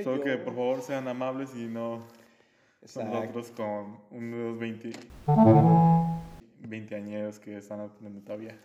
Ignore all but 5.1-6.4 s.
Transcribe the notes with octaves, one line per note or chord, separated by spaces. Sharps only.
D3
A3
A2
D3
E3